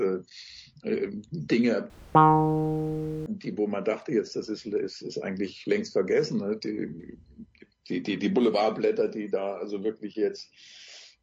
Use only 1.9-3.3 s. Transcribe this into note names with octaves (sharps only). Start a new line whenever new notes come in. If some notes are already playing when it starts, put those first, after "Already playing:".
D#3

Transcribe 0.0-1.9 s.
äh, äh, Dinge,